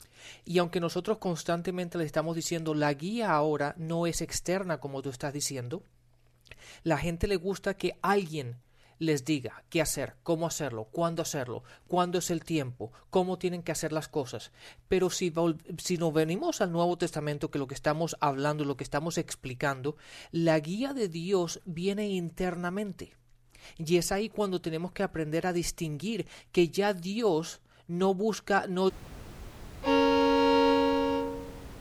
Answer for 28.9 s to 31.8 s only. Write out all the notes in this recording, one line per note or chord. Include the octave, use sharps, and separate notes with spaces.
C#4 A#4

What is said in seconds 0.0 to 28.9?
Y aunque nosotros constantemente le estamos diciendo la guía ahora no es externa como tú estás diciendo, la gente le gusta que alguien les diga qué hacer, cómo hacerlo, cuándo hacerlo, cuándo es el tiempo, cómo tienen que hacer las cosas. Pero si, si nos venimos al Nuevo Testamento, que lo que estamos hablando, lo que estamos explicando, la guía de Dios viene internamente. Y es ahí cuando tenemos que aprender a distinguir que ya Dios no busca, no,